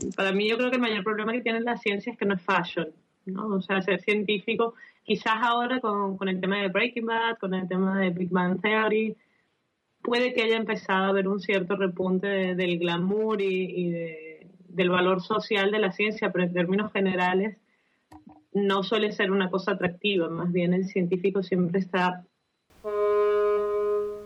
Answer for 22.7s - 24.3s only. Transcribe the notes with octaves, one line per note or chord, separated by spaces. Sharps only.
G#3
G#3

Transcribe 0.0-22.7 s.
para mí yo creo que el mayor problema que tiene la ciencia es que no es fashion. ¿no? O sea, ser científico, quizás ahora con, con el tema de Breaking Bad, con el tema de Big Bang Theory, puede que haya empezado a haber un cierto repunte del glamour y, del valor social de la ciencia, pero en términos generales no suele ser una cosa atractiva, más bien el científico siempre está